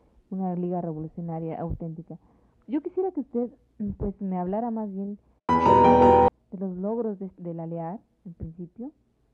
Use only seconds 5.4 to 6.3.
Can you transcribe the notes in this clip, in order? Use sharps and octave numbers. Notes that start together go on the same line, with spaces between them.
E2 B5
B2 G3 B3 A#5
E2 G5
B2 G3 B3 A#5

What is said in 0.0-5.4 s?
una liga revolucionaria auténtica. Yo quisiera que usted pues me hablara más bien